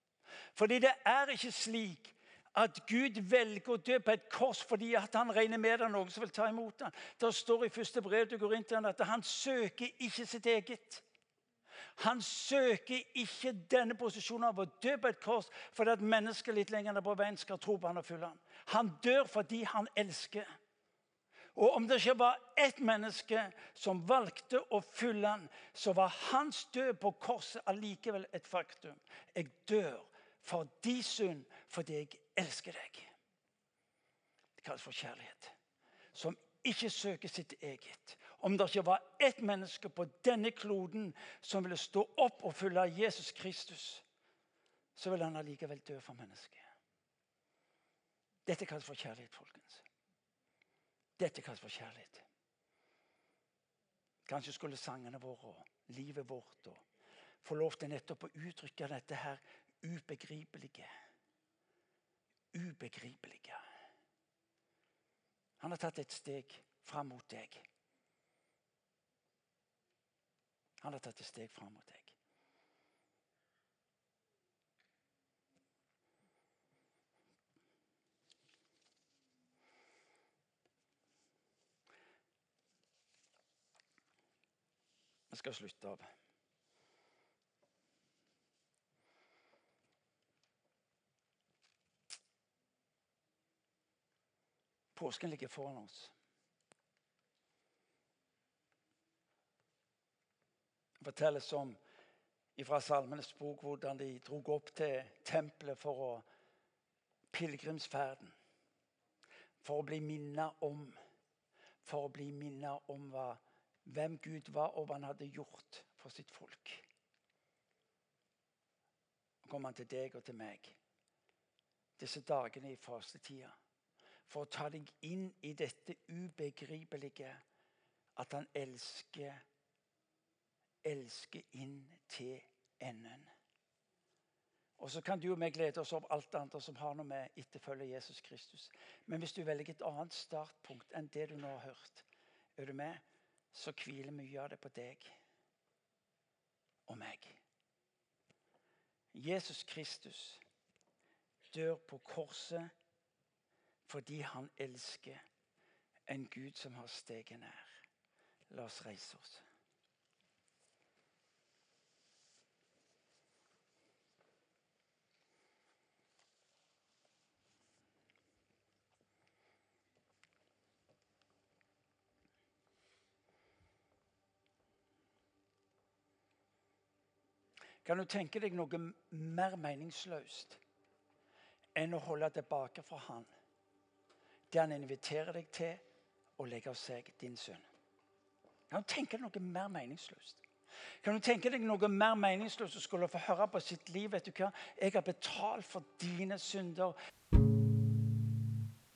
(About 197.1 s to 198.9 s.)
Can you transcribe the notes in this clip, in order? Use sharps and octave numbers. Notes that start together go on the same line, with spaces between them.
A2 C#3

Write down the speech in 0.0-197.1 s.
Fordi det er ikke slik at Gud velger å dø på et kors fordi han regner med det er noen som vil ta imot ham. Det står i første brev til ham, at han søker ikke sitt eget. Han søker ikke denne posisjonen av å dø på et kors fordi at mennesker litt lenger ned på veien skal tro på han og følge han. Han dør fordi han elsker. Og om det ikke var ett menneske som valgte å følge han, så var hans død på korset allikevel et faktum. Jeg dør for din synd fordi jeg elsker deg. Det kalles for kjærlighet. Som ikke søke sitt eget. Om det ikke var ett menneske på denne kloden som ville stå opp og følge Jesus Kristus, så ville han allikevel dø for mennesket. Dette kalles for kjærlighet, folkens. Dette kalles for kjærlighet. Kanskje skulle sangene våre og livet vårt og få lov til nettopp å uttrykke dette her ubegripelige. Ubegripelige. Han har tatt et steg fram mot deg. Han har tatt et steg fram mot deg. Jeg skal slutte av. Påsken ligger foran oss. Det fortelles om fra Salmenes bok hvordan de drog opp til tempelet for å pilegrimsferden. For å bli minnet om for å bli minnet om hva, hvem Gud var, og hva han hadde gjort for sitt folk. Så kommer han til deg og til meg disse dagene i fastetida for å ta deg inn i dette ubegripelige at han elsker elsker inn til enden. Og så kan du og meg glede oss over alt andre som har noe med etterfølge Jesus Kristus. Men hvis du velger et annet startpunkt enn det du nå har hørt, er du med, så hviler mye av det på deg og meg. Jesus Kristus dør på korset fordi han elsker en Gud som har steget nær. La oss reise oss. Kan du tenke deg noe mer meningsløst enn å holde tilbake fra Han? Det han inviterer deg til å legge av seg din synd. Kan du tenke deg noe mer meningsløst? Kan du tenke deg noe mer meningsløst å skulle få høre på sitt liv? vet du hva? Jeg har betalt for dine synder.